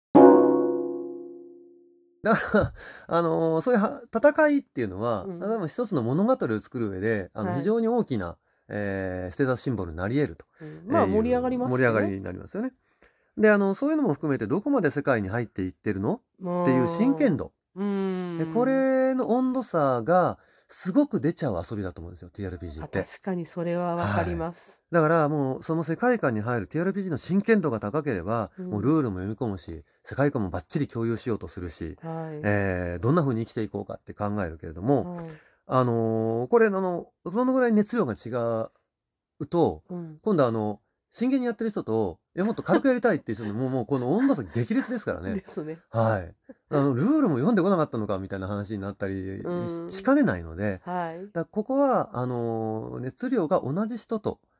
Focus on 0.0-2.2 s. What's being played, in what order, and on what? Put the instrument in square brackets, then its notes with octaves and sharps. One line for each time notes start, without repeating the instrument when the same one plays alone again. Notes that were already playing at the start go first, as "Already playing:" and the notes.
[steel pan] C#4 D#4 F4 F#4 B4